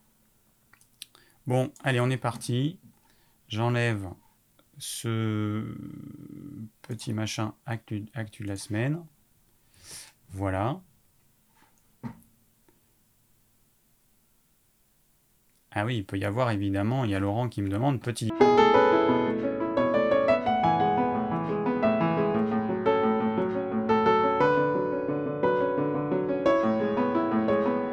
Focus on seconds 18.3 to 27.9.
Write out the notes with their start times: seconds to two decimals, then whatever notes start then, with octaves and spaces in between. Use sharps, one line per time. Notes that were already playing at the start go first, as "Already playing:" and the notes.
Already playing: E4
18.40 B2 G#4
18.57 A3 A4
18.74 C#4 B4
18.92 E4
19.08 B2
19.26 A3
19.43 C#4
19.60 E4
19.77 B2 C#5
19.94 A3 D5
20.11 C#4 C#5
20.28 B3 E5
20.46 A2 F#5
20.63 E3 G#5
20.80 G#3 F#5
20.97 B3
21.14 A2
21.31 E3
21.49 G#3
21.66 B3
21.83 A2 E5
22.01 E3
22.17 G#3
22.34 A2
22.51 A2
22.69 F#3
22.86 C#4 A4
23.03 A2
23.20 A2
23.38 F#3
23.54 C#4
23.72 A2
23.89 A2 A4
24.06 F#3 A4
24.23 C#4
24.40 D3 B4
24.57 D3
24.75 F#3
24.92 C#4
25.08 D3
25.26 D3
25.43 F#3 B4
25.60 C#4
25.78 D3
25.94 D3
26.12 F#3
26.29 C#4
26.46 E4 C#5
26.63 A2
26.80 G#3
26.97 B3
27.15 E4
27.31 A2
27.48 G#3 C#5
27.66 B3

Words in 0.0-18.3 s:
Bon, allez, on est parti. J'enlève ce petit machin actu, actu de la semaine. Voilà. Ah oui, il peut y avoir évidemment, il y a Laurent qui me demande, peut-il